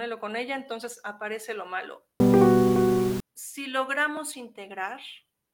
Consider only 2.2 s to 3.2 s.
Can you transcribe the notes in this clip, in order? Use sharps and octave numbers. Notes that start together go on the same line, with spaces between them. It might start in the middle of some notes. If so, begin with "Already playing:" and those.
Already playing: B2 G3 B3
G4
F#4
F#4